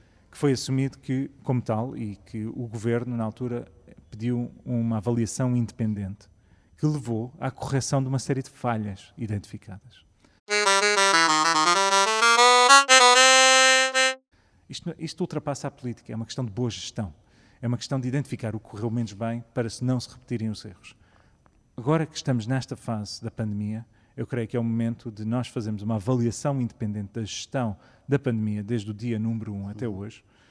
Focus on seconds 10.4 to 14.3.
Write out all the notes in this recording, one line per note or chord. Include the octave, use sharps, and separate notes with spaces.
G#3
G3
G#3
G3
E3
D#3
E3
D#3
F3
G3
G3
A3
A#3
B3
C#4
C4
B3
C4
C4